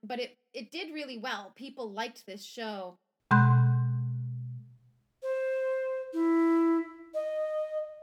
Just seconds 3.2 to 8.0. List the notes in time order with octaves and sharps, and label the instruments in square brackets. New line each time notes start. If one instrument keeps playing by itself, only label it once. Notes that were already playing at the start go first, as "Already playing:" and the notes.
[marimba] B2 G#3 C6 F#6 G6
[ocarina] C5
E4
D#5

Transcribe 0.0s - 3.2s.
But it it did really well. People liked this show.